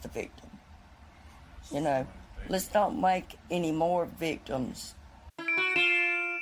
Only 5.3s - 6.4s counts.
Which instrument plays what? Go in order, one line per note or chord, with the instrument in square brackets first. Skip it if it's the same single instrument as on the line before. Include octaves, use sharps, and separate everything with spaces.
[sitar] E4
[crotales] D7
[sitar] F#4
[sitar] F4 [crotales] E7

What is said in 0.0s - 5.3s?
the victim. You know, let's not make any more victims